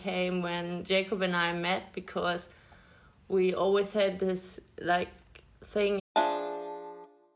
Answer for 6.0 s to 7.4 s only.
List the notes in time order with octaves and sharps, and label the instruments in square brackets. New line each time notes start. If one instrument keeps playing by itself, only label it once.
[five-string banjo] F3 D4 G#4 E5 A5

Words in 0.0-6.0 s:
came when Jacob and I met because we always had this like thing